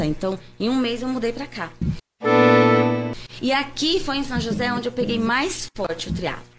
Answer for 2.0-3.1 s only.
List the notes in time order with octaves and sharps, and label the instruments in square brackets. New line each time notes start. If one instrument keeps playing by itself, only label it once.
[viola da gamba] A#2 E4 [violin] B3 D4 [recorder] A4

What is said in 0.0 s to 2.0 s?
Então, em um mês eu mudei para cá.